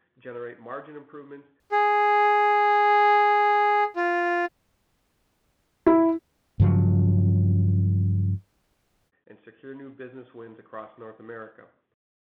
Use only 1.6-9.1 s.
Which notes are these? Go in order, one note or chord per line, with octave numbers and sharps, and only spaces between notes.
G#4
F4
E4
G2 C#3 F3 F#3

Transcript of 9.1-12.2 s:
and secure new business wins across North America.